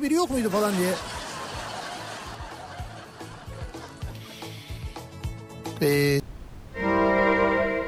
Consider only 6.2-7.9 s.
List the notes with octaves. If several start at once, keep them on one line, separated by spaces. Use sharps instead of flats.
G3 E4 A#4 C5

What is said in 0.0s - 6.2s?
biri yok muydu falan diye. Ee,